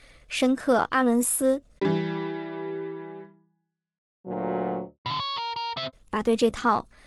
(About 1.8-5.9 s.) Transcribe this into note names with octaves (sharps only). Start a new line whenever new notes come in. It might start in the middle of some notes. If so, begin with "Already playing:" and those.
E3 G3
D2 A#2 F#3
B2 D3
C#5
A#4
A#4
C4 E5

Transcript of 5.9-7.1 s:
把对这套